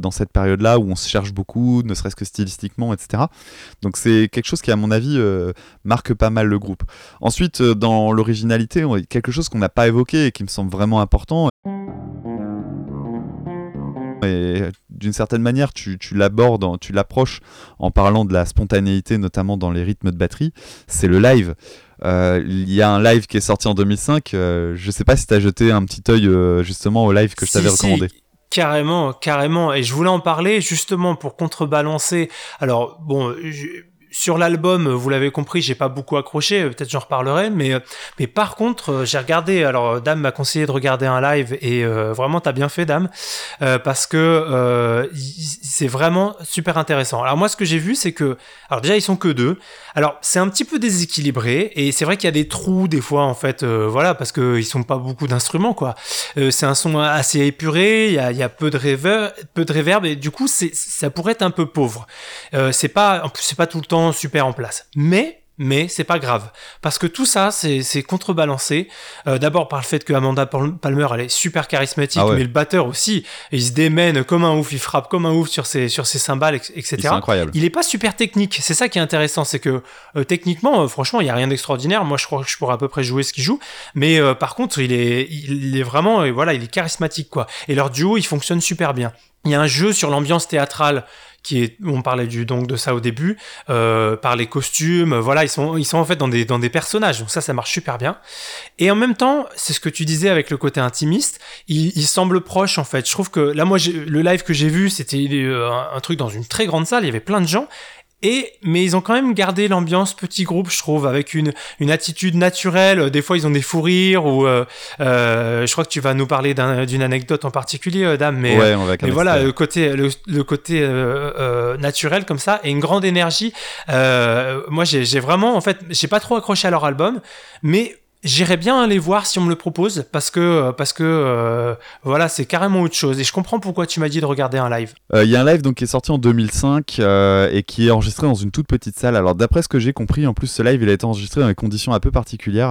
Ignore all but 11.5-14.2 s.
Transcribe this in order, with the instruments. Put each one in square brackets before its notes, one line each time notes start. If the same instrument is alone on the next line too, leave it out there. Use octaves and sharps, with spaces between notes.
[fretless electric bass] G3
E1
A#2
G#2
F#1
C#2
A#2
D1
F3
C#2
C3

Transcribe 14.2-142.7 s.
et d'une certaine manière, tu, tu l'as tu l'approches en parlant de la spontanéité, notamment dans les rythmes de batterie, c'est le live. Euh, il y a un live qui est sorti en 2005. Euh, je sais pas si tu as jeté un petit œil euh, justement au live que je t'avais recommandé. Carrément, carrément. Et je voulais en parler justement pour contrebalancer. Alors, bon, sur l'album, vous l'avez compris, j'ai pas beaucoup accroché, peut-être j'en reparlerai, mais mais par contre, j'ai regardé. Alors, Dame m'a conseillé de regarder un live et euh, vraiment, t'as bien fait, Dame, euh, parce que euh, c'est vraiment super intéressant. Alors moi, ce que j'ai vu, c'est que, alors déjà, ils sont que deux. Alors, c'est un petit peu déséquilibré et c'est vrai qu'il y a des trous des fois, en fait, voilà, parce que ils sont pas beaucoup d'instruments, quoi. c'est un son assez épuré, il y a, peu de reverb, peu de reverb et du coup, c'est ça pourrait être un peu pauvre. c'est pas, en plus, c'est pas tout le temps super en place. Mais mais c'est pas grave. Parce que tout ça c'est contrebalancé euh, d'abord par le fait que Amanda Palmer elle est super charismatique ah mais le batteur aussi il se démène comme un ouf il frappe comme un ouf sur ses sur ses cymbales etc c'est incroyable. Il est pas super technique. C'est ça qui est intéressant c'est que euh, techniquement euh, franchement il y a rien d'extraordinaire. Moi je crois que je pourrais à peu près jouer ce qu'il joue. Mais par contre il est il est vraiment voilà il est charismatique quoi. Et leur duo il fonctionne super bien il y a un jeu sur l'ambiance théâtrale qui est, on parlait donc de ça au début, euh, par les costumes, voilà, ils sont, ils en fait dans des personnages, donc ça, ça marche super bien. Et en même temps, c'est ce que tu disais avec le côté intimiste, il, il semble proche en fait. Je trouve que là, moi, le live que j'ai vu, c'était euh, un, truc dans une très grande salle, il y avait plein de gens, et, mais ils ont quand même gardé l'ambiance petit groupe, je trouve, avec une, une attitude naturelle. Des fois, ils ont des fous rires ou euh, euh je crois que tu vas nous parler d'une anecdote en particulier, euh, Dame. Mais, ouais, on va mais voilà, le côté, le, le côté euh, naturel comme ça et une grande énergie. moi, j'ai vraiment, en fait, j'ai pas trop accroché à leur album, mais J'irais bien aller voir si on me le propose parce que euh, parce que euh, voilà c'est carrément autre chose et je comprends pourquoi tu m'as dit de regarder un live. Euh, il y a un live donc qui est sorti en 2005 et qui est enregistré dans une toute petite salle. Alors d'après ce que j'ai compris, en plus ce live il a été enregistré dans des conditions un peu particulières.